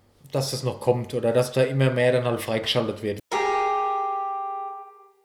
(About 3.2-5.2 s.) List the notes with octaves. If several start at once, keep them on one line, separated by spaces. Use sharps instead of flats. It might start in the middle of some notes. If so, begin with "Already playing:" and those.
G4 G#4 A#4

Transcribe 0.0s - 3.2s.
dass das noch kommt oder dass da immer mehr dann halt freigeschaltet wird.